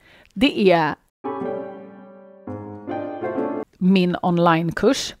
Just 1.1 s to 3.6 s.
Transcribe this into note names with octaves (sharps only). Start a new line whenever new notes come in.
C#4 G4 A4 G#5 B5 C#6
G3 C#5 G5
G#2
D4 F4 D5 D#5 G5
A3 F4 F#4 C5 E5
A3 C#4 D4 F4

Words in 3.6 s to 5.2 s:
min onlinekurs